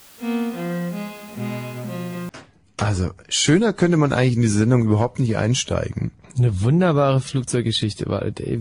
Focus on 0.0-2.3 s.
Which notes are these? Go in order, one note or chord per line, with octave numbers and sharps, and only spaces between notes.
A#3 B3
F3
G#3
B2 G#3
F3